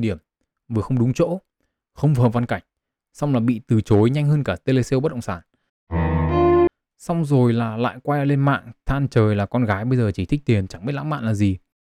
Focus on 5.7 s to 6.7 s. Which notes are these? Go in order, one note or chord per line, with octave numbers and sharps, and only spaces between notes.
E2 D#3
D4 F4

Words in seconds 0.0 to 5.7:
điểm vừa không đúng chỗ không phù hợp văn cảnh. Xong là bị từ chối nhanh hơn cả telesale bất động sản.